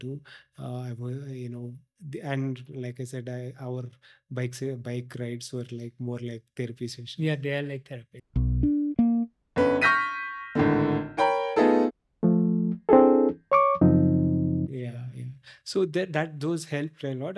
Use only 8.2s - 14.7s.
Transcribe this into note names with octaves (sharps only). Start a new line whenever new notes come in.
B1
D4
A#3
G1 C#4 B4
C#6 F6 G6 A#6 B6 D#7
G#1 A2 D3
A#4 C#5 G5 A#5 B5
A3 B3 D#4 F4 G#4 A4
F3 A3
C4 D4 E4 G#4 A4
C#5 C#6 D6
F#2 C#3 F3 C4 D#4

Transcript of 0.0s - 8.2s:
to uh, i was you know and like i said I, our bikes bike rides were like more like therapy sessions. Yeah, they are like therapy.